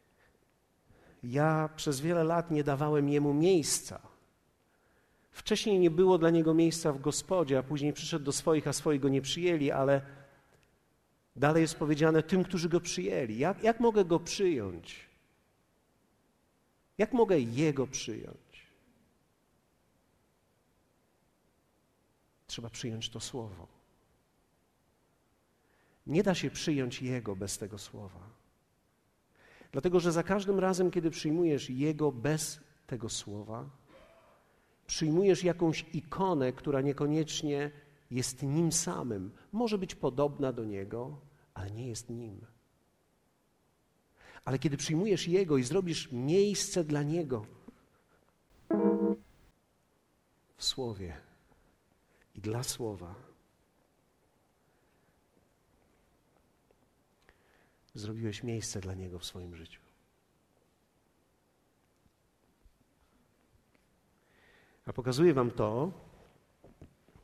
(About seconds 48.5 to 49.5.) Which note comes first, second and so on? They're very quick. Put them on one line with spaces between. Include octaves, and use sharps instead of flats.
E4 G#3 G3 A#4